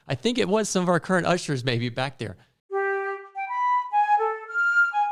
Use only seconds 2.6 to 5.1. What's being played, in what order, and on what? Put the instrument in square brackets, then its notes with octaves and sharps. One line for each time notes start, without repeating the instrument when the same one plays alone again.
[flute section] G4
G5
B5
G#5
A4
F6
G#5